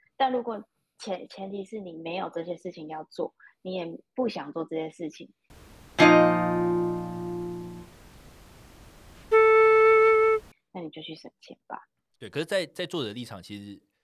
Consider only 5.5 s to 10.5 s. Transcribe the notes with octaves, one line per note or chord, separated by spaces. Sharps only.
A#2 F3 D#4 D#5
A4